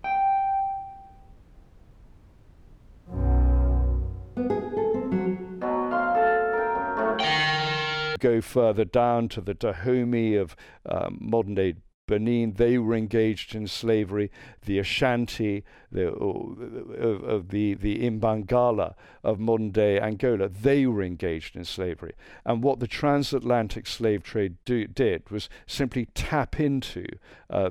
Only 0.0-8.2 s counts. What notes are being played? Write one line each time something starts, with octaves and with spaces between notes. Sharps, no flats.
G5
B1 F#2
B3
G#4
A4
C4
F#3
B2 F#3
F5 C6
A4 A5
A#4 G5
F#2
A2 A3
A#4 G5